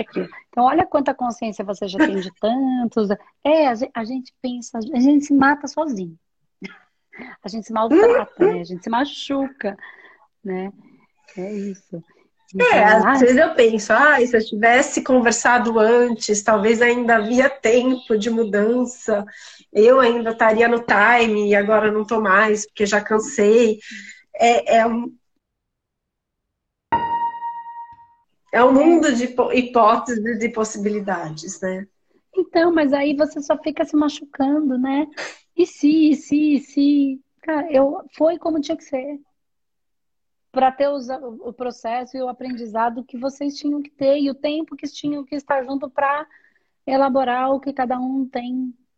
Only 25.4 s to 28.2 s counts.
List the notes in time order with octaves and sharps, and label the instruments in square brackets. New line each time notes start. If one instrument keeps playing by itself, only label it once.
[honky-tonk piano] A#5